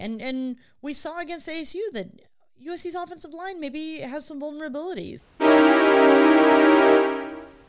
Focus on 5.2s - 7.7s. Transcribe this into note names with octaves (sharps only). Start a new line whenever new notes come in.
C#4 D#4 E4 G4 A#4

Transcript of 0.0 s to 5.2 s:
And and we saw against ASU that USC's offensive line maybe has some vulnerabilities.